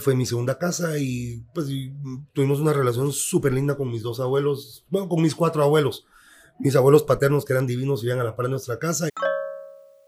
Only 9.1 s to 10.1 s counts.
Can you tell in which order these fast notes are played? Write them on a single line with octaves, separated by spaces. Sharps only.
E6 C#6 C#5 D#5